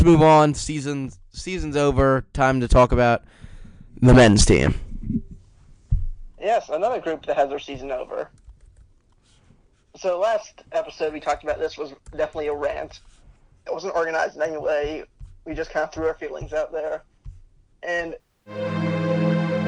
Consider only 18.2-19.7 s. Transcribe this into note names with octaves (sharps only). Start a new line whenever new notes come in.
G#2 E3 C5
C5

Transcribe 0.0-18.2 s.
move on. Season season's over. Time to talk about the men's team. Yes, another group that has their season over so last episode we talked about this was definitely a rant. It wasn't organized in any way. We just kind of threw our feelings out there. And